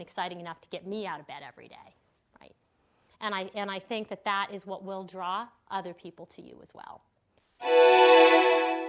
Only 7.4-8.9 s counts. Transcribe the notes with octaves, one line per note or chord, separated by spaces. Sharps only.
E4 F#4 B4 A5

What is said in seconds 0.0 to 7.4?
exciting enough to get me out of bed every day, right? And I, and I think that that is what will draw other people to you as well.